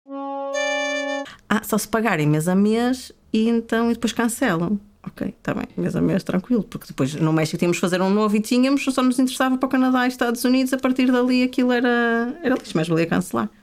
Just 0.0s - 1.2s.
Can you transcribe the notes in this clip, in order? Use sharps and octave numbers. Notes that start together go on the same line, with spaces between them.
C#4
D5